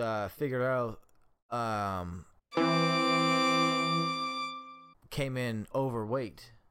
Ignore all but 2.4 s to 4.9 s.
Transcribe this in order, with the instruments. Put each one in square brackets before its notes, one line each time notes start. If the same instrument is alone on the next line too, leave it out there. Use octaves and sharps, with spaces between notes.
[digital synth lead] E3 [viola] C4 [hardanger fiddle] D6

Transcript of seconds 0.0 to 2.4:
uh Figueroa um